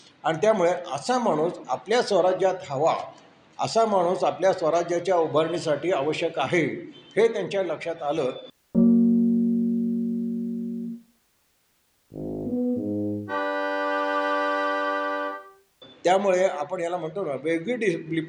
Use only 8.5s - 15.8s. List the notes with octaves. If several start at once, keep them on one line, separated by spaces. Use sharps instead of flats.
F#3 A#3
G#1
B3
G#2
D4 G4 B4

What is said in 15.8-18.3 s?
त्यामुळे आपण याला म्हणतो ना वेगळी डि